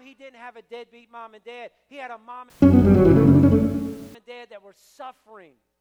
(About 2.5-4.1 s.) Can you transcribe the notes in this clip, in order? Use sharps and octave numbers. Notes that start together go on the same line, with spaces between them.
F#2 C#4
B3
G1
G3
G1 F#3
E3
C#3
A3
F#2 C#4
D4
G1 C#4
A3